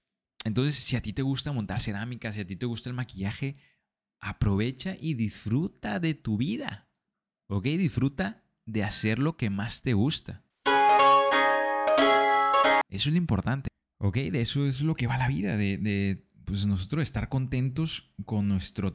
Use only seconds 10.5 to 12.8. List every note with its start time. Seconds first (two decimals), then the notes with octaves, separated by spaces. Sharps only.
10.66 C#4 G#4 B4
10.89 D#5
10.99 C#4 C#5
11.31 C#4 D#4 G#4 D#5
11.87 D#5
11.98 C#4 E4 G#4 E5
12.53 C#5
12.64 C#4 D#4 G#4 D#5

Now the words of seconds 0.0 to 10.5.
Entonces, si a ti te gusta montar cerámica, si a ti te gusta el maquillaje, aprovecha y disfruta de tu vida, ¿ok? Disfruta de hacer lo que más te gusta.